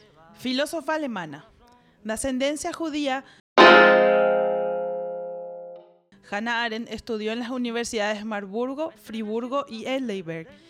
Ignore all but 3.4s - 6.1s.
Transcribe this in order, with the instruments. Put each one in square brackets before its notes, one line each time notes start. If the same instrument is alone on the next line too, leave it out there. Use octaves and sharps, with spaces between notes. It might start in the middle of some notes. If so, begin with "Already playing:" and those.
[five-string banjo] F3 G#3 C4 D#4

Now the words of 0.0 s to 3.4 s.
Filósofa alemana. De ascendencia judía,